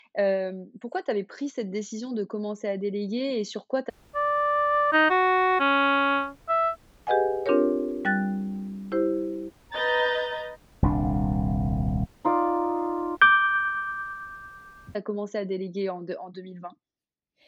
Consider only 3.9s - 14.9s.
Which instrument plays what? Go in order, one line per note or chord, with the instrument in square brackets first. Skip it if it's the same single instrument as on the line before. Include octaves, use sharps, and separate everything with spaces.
[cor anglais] D5
D#4
F#4
C#4
E5
[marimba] G4 G#4 B4 D#5 F#5 G#5
C4 D4 F4 G4 A#4 C#5
G3 G5 F#6 A6
E4 G4 C5
[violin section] B4 D#5 A#5 G6 A6
[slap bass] D#1 C2 D4
[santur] D#4 F4 D5
[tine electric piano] D6 G6